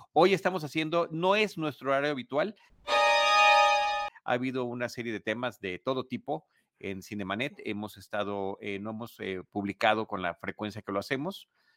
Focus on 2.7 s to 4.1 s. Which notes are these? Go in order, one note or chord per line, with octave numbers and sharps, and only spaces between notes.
D5 D#5 G#5 A#5 D#6